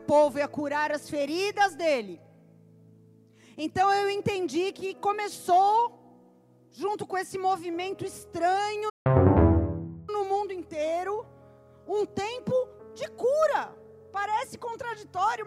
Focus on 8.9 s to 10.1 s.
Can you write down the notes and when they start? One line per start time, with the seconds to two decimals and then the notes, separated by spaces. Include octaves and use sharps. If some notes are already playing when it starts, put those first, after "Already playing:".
9.06 C3
9.16 F#2
9.26 G2
9.37 E2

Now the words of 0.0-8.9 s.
povo e a curar as feridas dele. Então eu entendi que começou, junto com esse movimento estranho